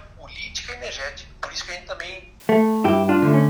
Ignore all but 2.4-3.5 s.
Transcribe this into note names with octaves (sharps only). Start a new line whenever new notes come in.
A3
G2 E4 G4
D4 F4
D3 A3
C#4